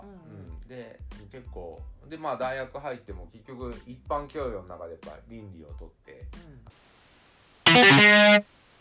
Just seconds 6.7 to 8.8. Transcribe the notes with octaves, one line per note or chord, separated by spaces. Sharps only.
E3
B3
G3
C#3
G#3